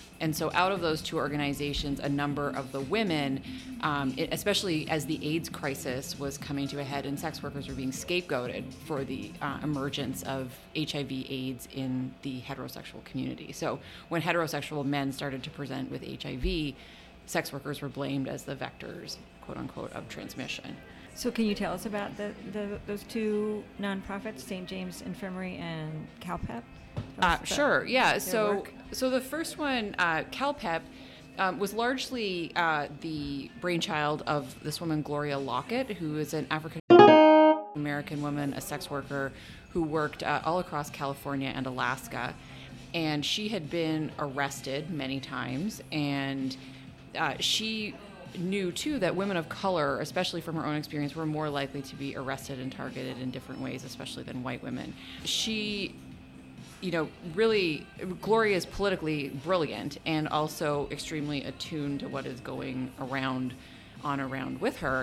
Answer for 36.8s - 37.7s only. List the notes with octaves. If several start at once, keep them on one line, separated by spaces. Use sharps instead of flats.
F4
G#4
D#4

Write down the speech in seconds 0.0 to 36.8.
And so, out of those two organizations, a number of the women, um, it, especially as the AIDS crisis was coming to a head and sex workers were being scapegoated for the uh, emergence of HIV/AIDS in the heterosexual community. So, when heterosexual men started to present with HIV, sex workers were blamed as the vectors, quote unquote, of transmission. So, can you tell us about the, the those two nonprofits, St. James Infirmary and CalPEP? Uh, sure. Yeah. So, work. so the first one, uh, CalPEP, um, was largely uh, the brainchild of this woman, Gloria Lockett, who is an African